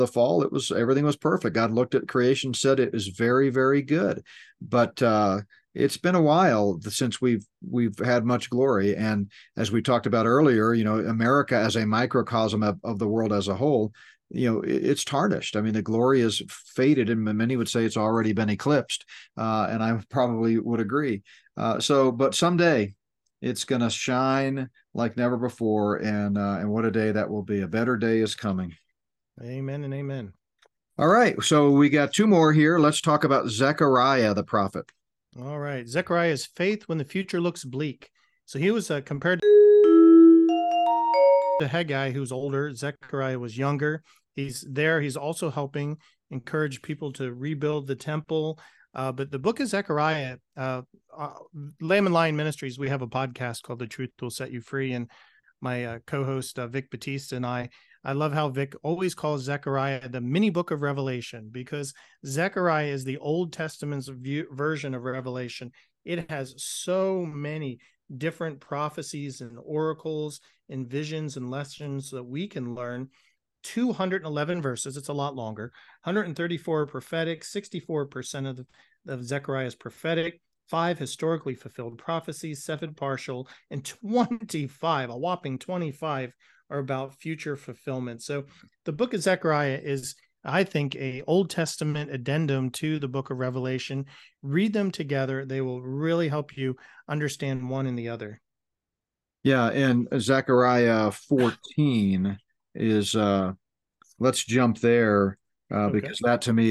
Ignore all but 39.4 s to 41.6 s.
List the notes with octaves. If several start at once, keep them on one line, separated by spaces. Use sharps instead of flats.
G#4
E4
F5
F5
A#5
C#5
A#5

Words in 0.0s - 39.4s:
the fall, it was everything was perfect. God looked at creation, said it was very, very good. But uh, it's been a while since we've we've had much glory. And as we talked about earlier you know america as a microcosm of, of the world as a whole you know it, it's tarnished. I mean the glory is faded and many would say it's already been eclipsed uh, and i probably would agree. Uh, so but someday it's going to shine like never before and uh, and what a day that will be. A better day is coming. Amen and amen. All right so we got two more here. Let's talk about zechariah the prophet all right. Zechariah's faith when the future looks bleak. So he was uh, compared